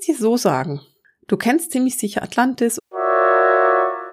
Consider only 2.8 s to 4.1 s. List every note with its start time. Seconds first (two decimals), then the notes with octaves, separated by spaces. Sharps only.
2.95 F4 F#4 A#4 C#5 D5 E5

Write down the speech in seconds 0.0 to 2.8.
dir so sagen. Du kennst ziemlich sicher Atlantis